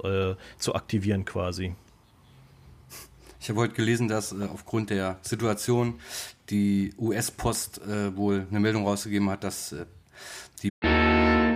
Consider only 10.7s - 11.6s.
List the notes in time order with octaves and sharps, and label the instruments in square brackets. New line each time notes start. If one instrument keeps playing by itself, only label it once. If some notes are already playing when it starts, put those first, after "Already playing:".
[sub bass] D#2 [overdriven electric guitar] A#3 D#4 [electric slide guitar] E4 F#4 [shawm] A4